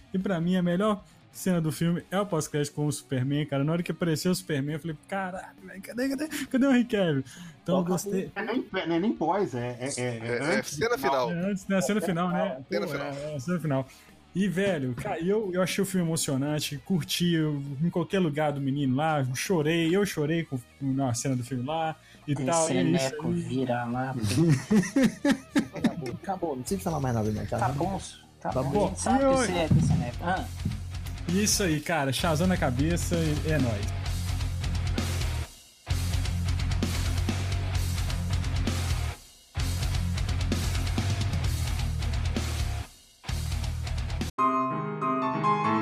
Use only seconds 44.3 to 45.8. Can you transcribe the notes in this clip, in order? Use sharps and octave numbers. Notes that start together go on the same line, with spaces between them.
C3 C6 D#6
D#3 G#3
C3 C6 D#6
A5 C#6
D#3 G#3
G#5 C6
A2 A5 C#6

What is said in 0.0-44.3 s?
E pra mim, a melhor cena do filme é o pós-crédito com o Superman, cara. Na hora que apareceu o Superman, eu falei, caralho, velho, cadê, cadê, cadê o Henry Cavill? Então eu gostei. É nem, é nem pós, é, é, é, É, é cena final. É, antes da cena final, né? Cena final. É, é, cena final. E, velho, cara, eu, eu achei o filme emocionante, curti eu, em qualquer lugar do menino lá, chorei, eu chorei com, com na cena do filme lá e tal. E é isso Seneco, aí. vira lá. Acabou, acabou, não precisa falar mais nada, não. Tá Tá bom, tá Tá bom. bom. Sabe E que você é que Seneco. Ah, E isso aí, cara, Shazam na cabeça, e é nóis.